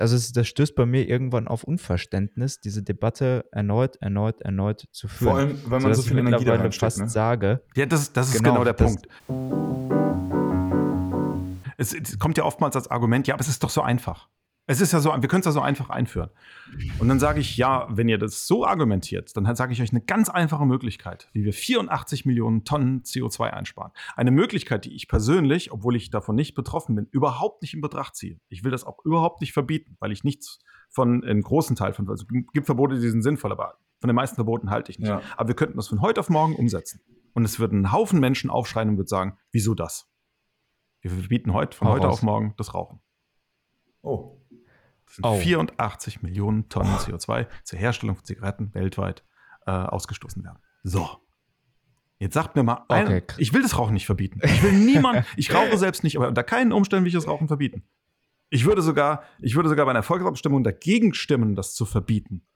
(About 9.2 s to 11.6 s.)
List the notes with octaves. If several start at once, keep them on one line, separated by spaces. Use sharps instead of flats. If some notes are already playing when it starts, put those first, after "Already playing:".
C3
D#3 G3 B3 D4
C3
D#3 G3 B3 D4
F#2
D3 F#3 B3
F#2
D3 F#3 B3
F#2
D3 F#3 B3
F#2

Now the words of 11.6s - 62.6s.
Es, es, kommt ja oftmals als Argument, ja, aber es ist doch so einfach. Es ist ja so, wir können es ja so einfach einführen. Und dann sage ich, ja, wenn ihr das so argumentiert, dann sage ich euch eine ganz einfache Möglichkeit, wie wir 84 Millionen Tonnen CO2 einsparen. Eine Möglichkeit, die ich persönlich, obwohl ich davon nicht betroffen bin, überhaupt nicht in Betracht ziehe. Ich will das auch überhaupt nicht verbieten, weil ich nichts von, einen großen Teil von, also es gibt Verbote, die sind sinnvoll, aber von den meisten Verboten halte ich nicht. Ja. Aber wir könnten das von heute auf morgen umsetzen. Und es würden ein Haufen Menschen aufschreien und würden sagen, wieso das? Wir verbieten heute, von Hau heute raus. auf morgen das Rauchen. Oh. Oh. 84 Millionen Tonnen oh. CO2 zur Herstellung von Zigaretten weltweit äh, ausgestoßen werden. So. Jetzt sagt mir mal, ein, okay. ich will das Rauchen nicht verbieten. Ich will niemand, ich rauche selbst nicht, aber unter keinen Umständen will ich das Rauchen verbieten. Ich würde sogar, ich würde sogar bei einer Volksabstimmung dagegen stimmen, das zu verbieten.